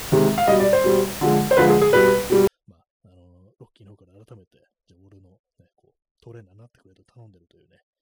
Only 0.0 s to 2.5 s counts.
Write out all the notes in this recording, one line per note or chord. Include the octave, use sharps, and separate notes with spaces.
C3 D#3 G#3
F5
B2 G3 D#5
D5
C5
B2 G3
D3 F3 G#3
C5
D3 F3 G#3 B4
G#4
G#4
B2 G3 B4
B2 G3